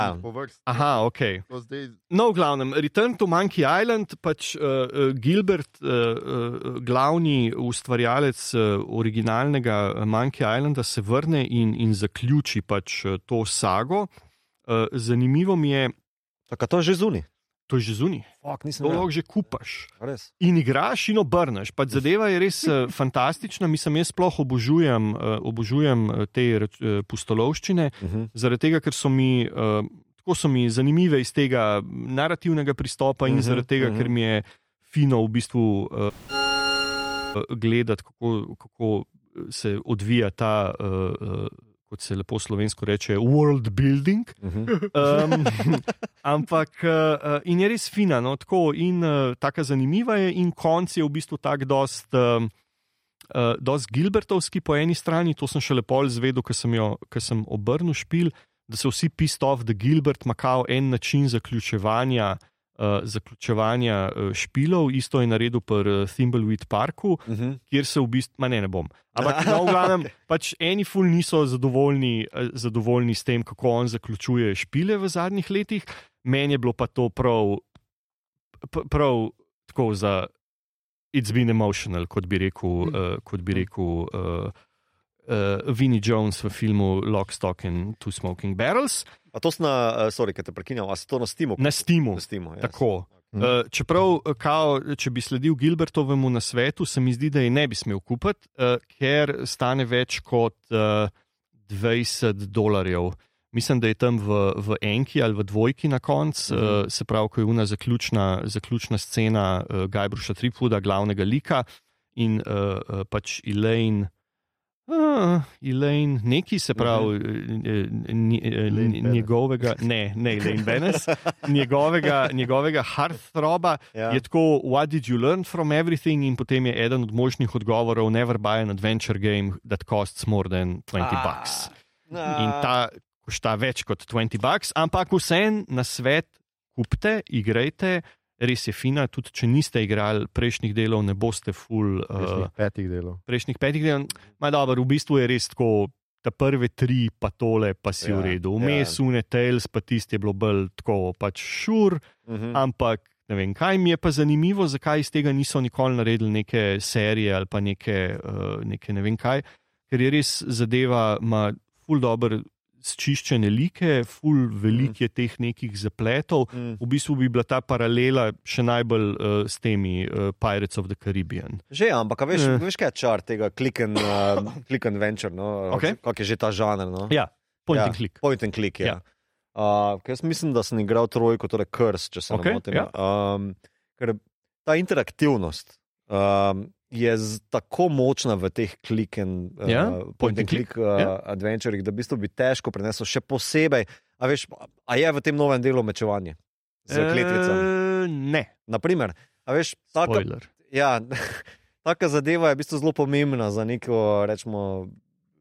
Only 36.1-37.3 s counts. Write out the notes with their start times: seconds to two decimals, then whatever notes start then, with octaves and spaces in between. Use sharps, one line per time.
36.31 C#4 G#4 F6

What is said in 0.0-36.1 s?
vidim po vrsti. Aha, ok. To zdaj No, v glavnem, Return to Monkey Island, pač uh, uh, Gilbert, uh, uh, glavni ustvarjalec uh, originalnega Monkey Islanda, se vrne in, in zaključi pač uh, to sago. Uh, zanimivo mi je, Tako to je že zunaj. To je že zunaj, to lahko že kupaš. Res. In igraš in obrneš. Pač zadeva je res uh, fantastična, mislim, jaz sploh obožujem, uh, obožujem uh, te uh, pustolovščine. Uh -huh. Zaradi tega, ker so mi, uh, tako so mi zanimive iz tega narativnega pristopa, in Mhm, zaradi tega, mhm. ker mi je fino v bistvu uh,